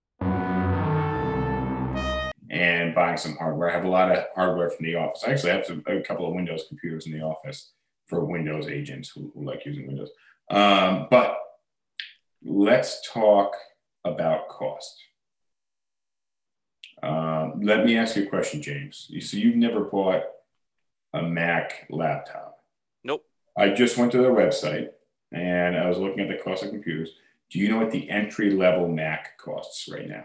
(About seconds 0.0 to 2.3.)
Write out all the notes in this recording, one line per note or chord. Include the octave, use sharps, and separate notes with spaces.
F#2 B3
D#3 A4
C2
D#5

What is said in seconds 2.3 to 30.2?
and buying some hardware. I have a lot of hardware from the office. I actually have some, a couple of Windows computers in the office for Windows agents who, who like using Windows. Um, but let's talk about cost. Um, let me ask you a question, James. You- So you've never bought a Mac laptop? Nope. I just went to their website and I was looking at the cost of computers. Do you know what the entry level Mac costs right now?